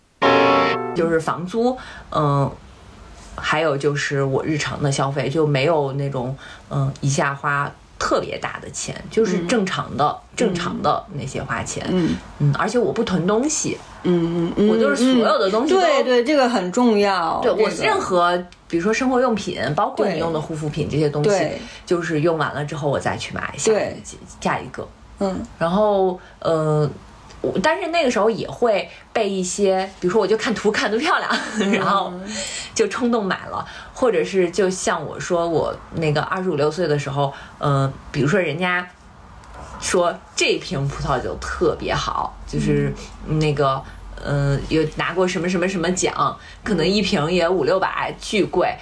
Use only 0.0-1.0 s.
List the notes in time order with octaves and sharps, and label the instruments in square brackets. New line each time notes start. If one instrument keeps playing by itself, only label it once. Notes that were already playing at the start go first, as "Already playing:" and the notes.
[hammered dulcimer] B2 A4 [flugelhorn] C#4 [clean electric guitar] G4 F5 C6 [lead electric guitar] A#4 C#5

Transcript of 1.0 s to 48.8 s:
就是房租，嗯、还有就是我日常的消费就没有那种嗯、一下花特别大的钱，就是正常的、正常的那些花钱，嗯。嗯，而且我不囤东西，嗯嗯嗯，我就是所有的东西都对对，这个很重要。对我这个。任何比如说生活用品，包括你用的护肤品这些东西，就是用完了之后我再去买下对。一下一个，嗯。然后呃。我但是那个时候也会被一些，比如说我就看图看的漂亮，然后就冲动买了，或者是就像我说我那个二十五六岁的时候，嗯、比如说人家说这瓶葡萄酒特别好，就是那个。嗯，有拿过什么什么什么奖，可能一瓶也五六百，巨贵。